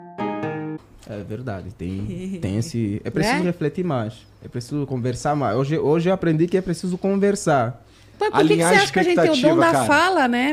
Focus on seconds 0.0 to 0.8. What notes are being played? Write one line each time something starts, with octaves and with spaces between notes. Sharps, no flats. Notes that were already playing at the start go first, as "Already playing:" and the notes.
Already playing: F3
G#3 D#4 G#4
D#3